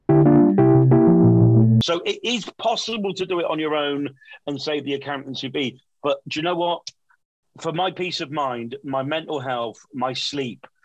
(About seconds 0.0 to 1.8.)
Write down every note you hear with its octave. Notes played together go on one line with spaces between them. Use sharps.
D3 E4 G4
A#3 D4 F4
G3
C3 E4 G4
C3
A#3 E4 G4
F3
A#2
A#2
A3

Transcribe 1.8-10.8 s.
So it is possible to do it on your own and save the accountancy fee. But do you know what? For my peace of mind, my mental health, my sleep,